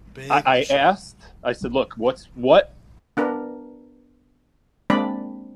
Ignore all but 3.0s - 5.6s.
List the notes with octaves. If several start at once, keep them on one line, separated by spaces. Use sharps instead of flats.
B3 D4 A#4
G#3 A#3 C4 D4 D5 B5